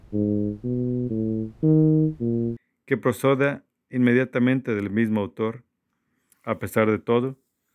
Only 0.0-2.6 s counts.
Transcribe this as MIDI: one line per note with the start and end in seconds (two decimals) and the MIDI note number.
0.13 0.50 44
0.64 1.06 47
1.10 1.44 45
1.63 2.07 51
2.21 2.50 46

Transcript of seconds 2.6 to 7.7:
que proceda inmediatamente del mismo autor. A pesar de todo,